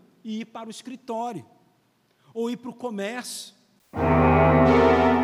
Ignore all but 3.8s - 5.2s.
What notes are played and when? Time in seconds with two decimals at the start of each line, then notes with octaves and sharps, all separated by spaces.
3.95 E2 C3 D#3
4.64 B3 A4 A#4